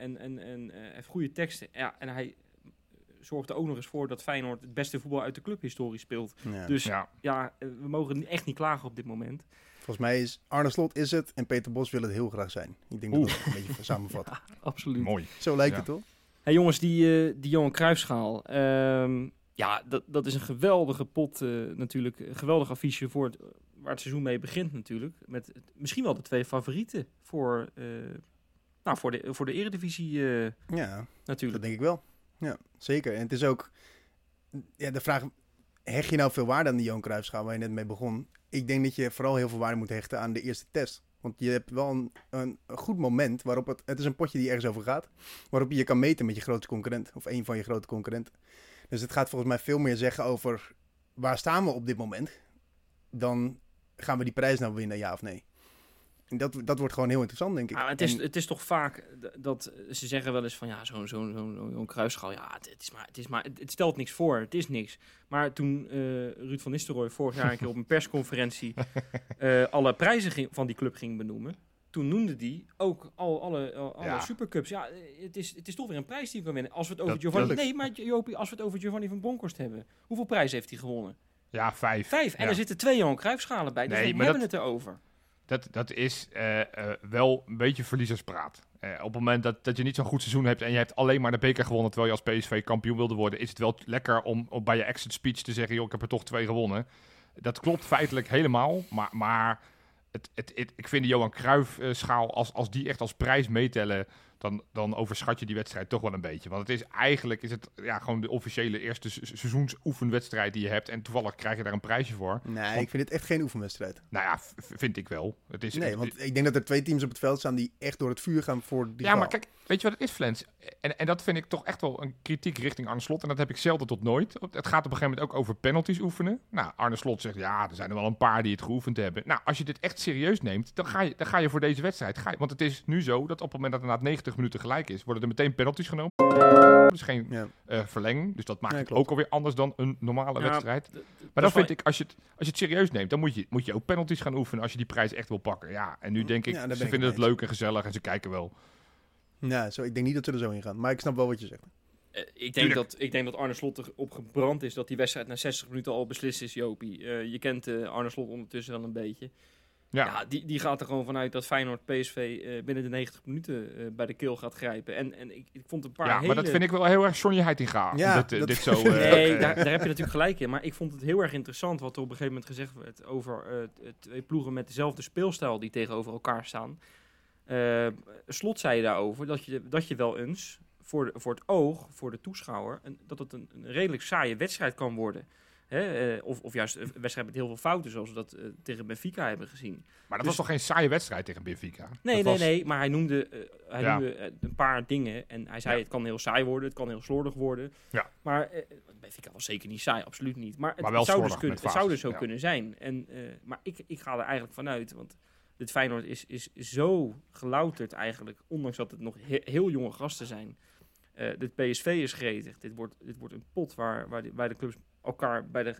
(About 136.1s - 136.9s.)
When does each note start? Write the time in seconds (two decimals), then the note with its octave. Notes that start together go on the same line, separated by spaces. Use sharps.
136.19 C#3 C5
136.31 C#3 F5
136.41 E5
136.51 C#3
136.56 E5
136.62 G#3 F5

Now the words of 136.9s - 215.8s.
Dus geen Ja. eh, verlenging. Dus dat maakt Ja, het ook alweer anders dan een normale Ja, wedstrijd. Maar dat dan vind ik, als je, het, als je het serieus neemt, dan moet je, moet je ook penalties gaan oefenen als je die prijs echt wil pakken. Ja, en nu denk ik, ze ik vinden het het leuk en gezellig en ze kijken wel. Ja, zo, ik denk niet dat ze er zo in gaan. Maar ik snap wel wat je zegt. Eh, ik, denk dat, ik denk dat Arne Slot erop gebrand is dat die wedstrijd na 60 minuten al beslist is, Jopie. Eh, je kent eh, Arne Slot ondertussen wel een beetje. Ja, Ja, die, die gaat er gewoon vanuit dat Feyenoord PSV eh, binnen de 90 minuten eh, bij de keel gaat grijpen. En, en ik, ik vond een paar ja hele... maar dat vind ik wel heel erg Johnny Heitinga. Ja, dit, eh, dat- dit zo... eh, Nee, daar, daar heb je natuurlijk gelijk in. Maar ik vond het heel erg interessant wat er op een gegeven moment gezegd werd over eh, twee ploegen met dezelfde speelstijl die tegenover elkaar staan. Eh, Slot zei daarover dat je, dat je wel eens voor, de- voor het oog, voor de toeschouwer, een, dat het een, een redelijk saaie wedstrijd kan worden. Hè? eh, of, of juist een wedstrijd met heel veel fouten, zoals we dat eh, tegen Benfica hebben gezien. Maar dat Dus- was toch geen saaie wedstrijd tegen Benfica? Nee, Dat nee, was- nee. Maar hij noemde, eh, hij Ja. noemde een paar dingen. En hij zei, Ja. het kan heel saai worden, het kan heel slordig worden. Ja. Maar uh, Benfica was zeker niet saai, absoluut niet. Maar het, Maar wel het zou, dus kunnen, het zou dus zo ja. kunnen zijn. En, maar ik, ik ga er eigenlijk vanuit, want dit Feyenoord is, is zo gelouterd eigenlijk. Ondanks dat het nog he- heel jonge gasten zijn. Eh dit PSV is gretig. Dit wordt, dit wordt een pot waar, waar, de, waar de clubs elkaar bij de,